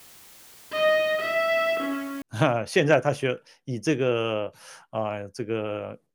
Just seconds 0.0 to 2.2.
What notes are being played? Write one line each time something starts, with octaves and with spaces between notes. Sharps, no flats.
D#5
E5
C#4